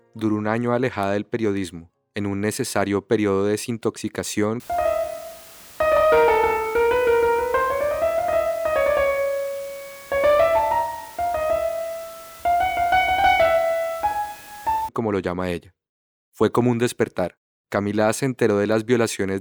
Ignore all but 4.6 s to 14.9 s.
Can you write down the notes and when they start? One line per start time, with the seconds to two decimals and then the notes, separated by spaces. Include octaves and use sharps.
4.70 F5
4.78 D#5
4.85 E5
5.80 D#5
5.92 D5
5.96 D#5
6.12 A#4
6.28 A4
6.44 A4
6.75 A#4
6.91 B4
7.07 A#4
7.23 A#4
7.38 B4
7.54 C5
7.70 C#5
7.81 D5
7.91 D#5
8.02 E5
8.18 F5
8.28 D#5
8.33 E5
8.65 D#5
8.76 C#5
8.86 D5
8.97 C#5
10.12 C#5
10.24 D5
10.39 E5
10.55 A5
10.71 A#5
11.18 F5
11.34 D#5
11.50 E5
12.45 F5
12.60 F#5
12.77 F5
12.92 F#5
13.08 F#5
13.18 G5
13.24 F#5
13.40 E5
14.03 G#5
14.67 A5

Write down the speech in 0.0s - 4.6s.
duró un año alejada del periodismo, en un necesario periodo de desintoxicación,